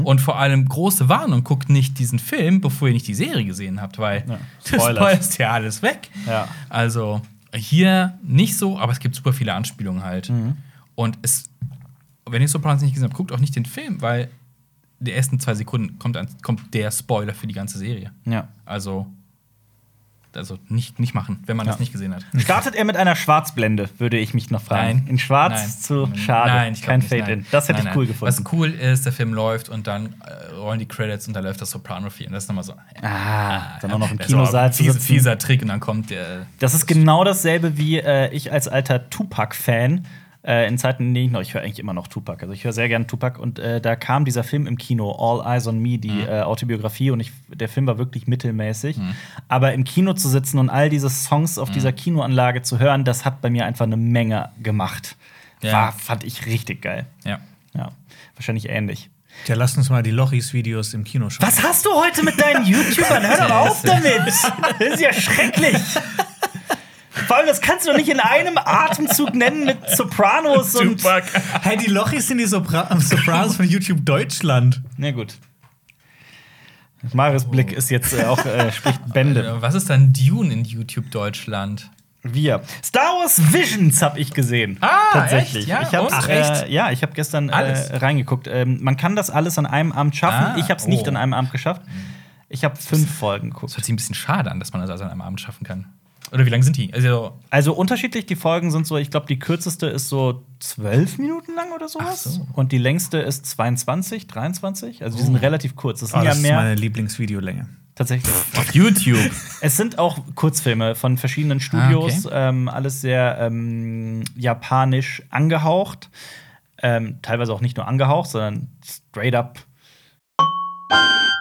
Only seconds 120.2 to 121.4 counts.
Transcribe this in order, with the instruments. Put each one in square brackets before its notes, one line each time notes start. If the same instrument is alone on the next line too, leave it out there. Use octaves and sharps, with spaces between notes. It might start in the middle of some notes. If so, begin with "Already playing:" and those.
[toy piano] C#6
[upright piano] G5 C6 F6 [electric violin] G6